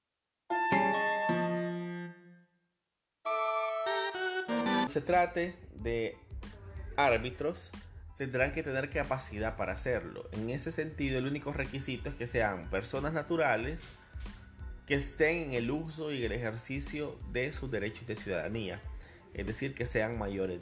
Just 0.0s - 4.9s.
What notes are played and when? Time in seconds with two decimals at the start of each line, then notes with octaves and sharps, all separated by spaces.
0.50 F4 A5
0.72 G3 C#4 G#4 C7
0.93 D#5 C#6
1.29 F3
3.26 A4 E5 D6
3.86 G4 A#5
4.14 F#4
4.49 E2 A#3 C5 D5
4.66 G3 B3 A5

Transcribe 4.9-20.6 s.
se trate de árbitros, tendrán que tener capacidad para hacerlo. En ese sentido, el único requisito es que sean personas naturales que estén en el uso y el ejercicio de sus derechos de ciudadanía es decir, que sean mayores